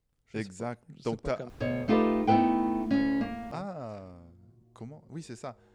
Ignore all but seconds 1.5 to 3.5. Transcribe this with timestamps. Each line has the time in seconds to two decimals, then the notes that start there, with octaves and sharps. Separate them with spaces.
1.60 D2 B2 C#5
1.88 A3 D#4 F4 G4 A4 B4
2.27 A3 B3 D#4 E4 B4 G5
2.91 D2 C#4
3.21 A#3